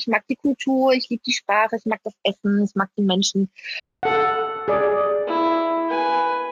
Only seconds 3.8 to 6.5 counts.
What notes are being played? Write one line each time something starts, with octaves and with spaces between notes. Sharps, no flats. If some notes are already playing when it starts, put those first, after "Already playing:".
A4 F#5
G#4 D5
E4
B4 G#5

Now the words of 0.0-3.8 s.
Ich mag die Kultur, ich liebe die Sprache, ich mag das Essen, ich mag die Menschen.